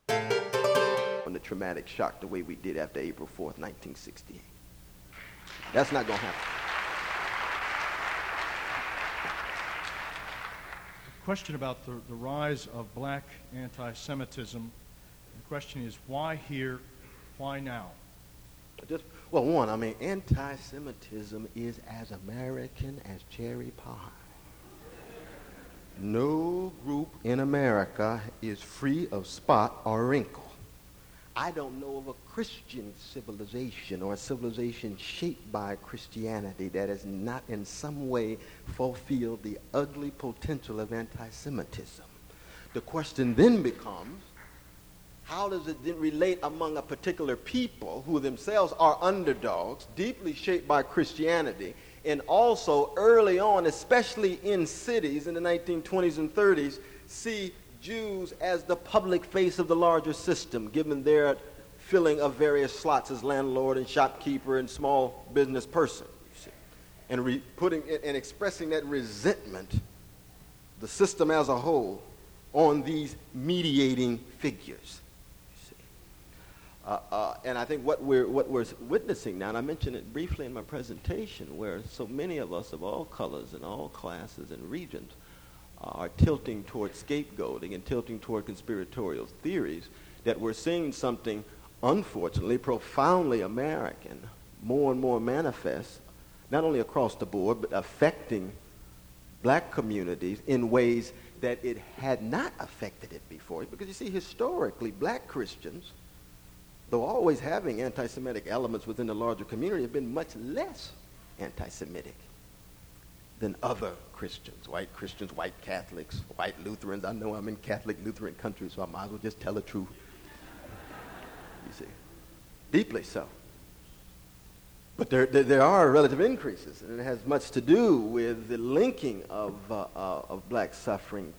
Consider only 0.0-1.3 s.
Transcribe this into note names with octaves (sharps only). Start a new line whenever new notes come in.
A2 F4 A4
G3 G4 A#4
G3 A4 C5
D5
G3 A4 C5
G3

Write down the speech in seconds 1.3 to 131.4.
into traumatic shock the way we did after April 4th, 1968. That's not going to happen. Question about the, the rise of black anti Semitism. The question is why here? Why now? Just, well, one, I mean, anti Semitism is as American as cherry pie. No group in America is free of spot or wrinkle. I don't know of a Christian civilization or a civilization shaped by Christianity that has not in some way fulfilled the ugly potential of anti-Semitism. The question then becomes, how does it then relate among a particular people who themselves are underdogs, deeply shaped by Christianity, and also early on, especially in cities in the 1920s and 30s, see Jews as the public face of the larger system, given their filling of various slots as landlord and shopkeeper and small business person. And re- putting and expressing that resentment, the system as a whole, on these mediating figures. Uh, uh, and I think what we're, what we're witnessing now, and I mentioned it briefly in my presentation, where so many of us of all colors and all classes and regions are tilting toward scapegoating and tilting toward conspiratorial theories, that we're seeing something, unfortunately, profoundly American, more and more manifest, not only across the board, but affecting black communities in ways that it had not affected it before. Because you see, historically, black Christians though always having anti-Semitic elements within the larger community, have been much less anti-Semitic than other Christians, white Christians, white Catholics, white Lutherans. I know I'm in Catholic Lutheran country, so I might as well just tell the truth. You see, deeply so. But there, there, there, are relative increases, and it has much to do with the linking of, uh, uh, of black suffering